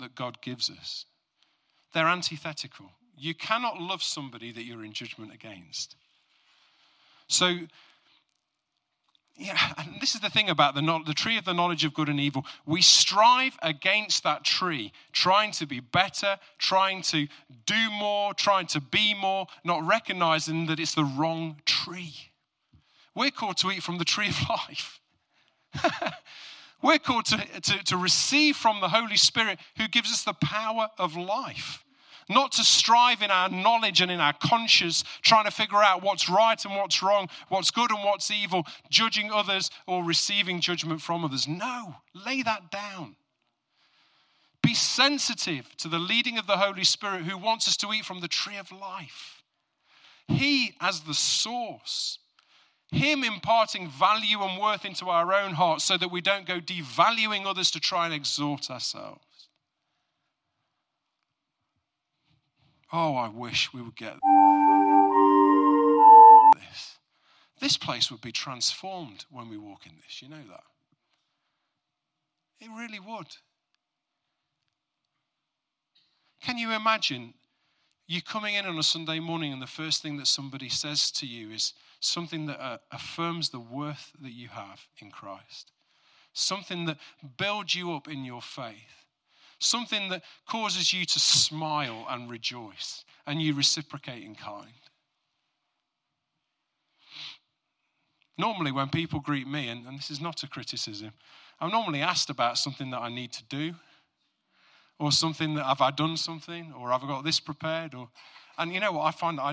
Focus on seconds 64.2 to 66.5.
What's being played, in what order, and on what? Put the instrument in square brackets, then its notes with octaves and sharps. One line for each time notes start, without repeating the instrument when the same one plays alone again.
[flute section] D4 G5 A5
G4
D4 A#5 C6
A#4
A#5
C#4 A5 B5